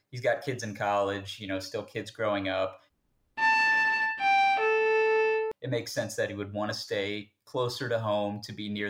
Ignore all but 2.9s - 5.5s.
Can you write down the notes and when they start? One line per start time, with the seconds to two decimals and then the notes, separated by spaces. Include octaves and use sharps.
3.39 A5
4.20 G5
4.60 A4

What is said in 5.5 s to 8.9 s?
It makes sense that he would want to stay closer to home to be near